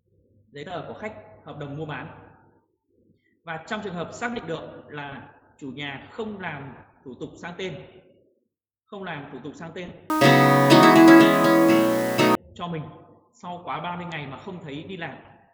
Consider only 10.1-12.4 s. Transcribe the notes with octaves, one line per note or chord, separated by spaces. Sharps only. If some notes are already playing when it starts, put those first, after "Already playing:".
Already playing: D#4
C#3 F#3 B3
E3 G#3 B3 D#4 F#4
E4 G#4
E4 G#4
C#4 E4
E3 G#3 B3
C#4
B2 F#3 A3
B2 F#3 A3 D#4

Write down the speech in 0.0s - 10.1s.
giấy tờ của khách, hợp đồng mua bán. Và trong trường hợp xác định được là chủ nhà không làm thủ tục sang tên, không làm thủ tục sang tên